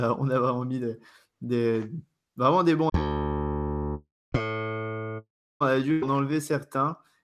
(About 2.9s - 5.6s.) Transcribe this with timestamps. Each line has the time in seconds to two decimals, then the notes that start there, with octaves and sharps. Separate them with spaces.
2.94 D2
4.34 A2